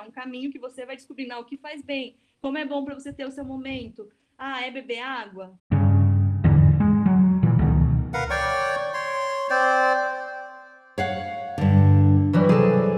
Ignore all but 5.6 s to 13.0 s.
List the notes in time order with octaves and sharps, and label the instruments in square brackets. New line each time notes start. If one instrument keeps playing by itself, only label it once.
[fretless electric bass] G2 C#3
E2 G#2 D3 E3
G#3
F#3
A#2 E3
C#2 B2 D#3
[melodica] A#4 B4 F5 F#5
C#5 D5 G5 C#6
C#5 C6
C4 C5 D5
[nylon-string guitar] C#5 F5 F#5
G2 D3
[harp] E3 F#3 G3
[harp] C3 G#4 [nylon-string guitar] A4 D5